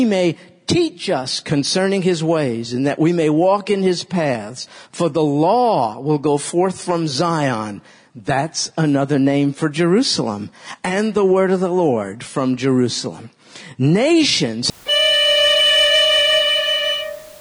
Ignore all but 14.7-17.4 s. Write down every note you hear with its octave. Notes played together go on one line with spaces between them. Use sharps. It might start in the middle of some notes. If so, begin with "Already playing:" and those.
D5 D#5 F#7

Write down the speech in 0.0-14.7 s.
may teach us concerning his ways and that we may walk in his paths. For the law will go forth from Zion. That's another name for Jerusalem. And the word of the Lord from Jerusalem. Nations